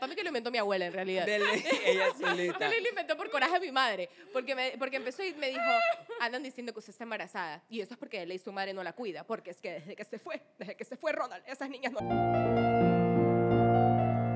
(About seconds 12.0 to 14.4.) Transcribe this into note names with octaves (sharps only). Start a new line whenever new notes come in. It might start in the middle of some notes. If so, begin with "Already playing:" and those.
Already playing: A#2 F3 G5 A5
A#1 F5
E5
A#3
F5
F3
A#2
A#1 F5
F#5
A#3
E5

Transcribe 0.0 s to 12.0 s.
Para mí que lo inventó mi abuela en realidad. Dele, ella solita. Él lo inventó por coraje a mi madre. Porque, me, porque empezó y me dijo, andan diciendo que usted está embarazada. Y eso es porque ley su madre no la cuida. Porque es que desde que se fue, desde que se fue Ronald, esas niñas no